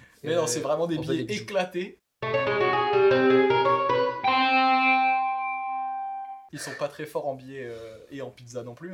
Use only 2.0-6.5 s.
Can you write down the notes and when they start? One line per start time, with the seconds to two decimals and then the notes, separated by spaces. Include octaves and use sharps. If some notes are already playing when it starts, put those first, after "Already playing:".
2.22 A3
2.34 C#5
2.47 G#3
2.61 F#4
2.73 G#4
2.93 G3
3.11 C4
3.30 G#4
3.50 A#4
3.65 C#5
3.89 B4
4.25 G5 C6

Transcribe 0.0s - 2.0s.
Mais non, c'est vraiment des billets des éclatés.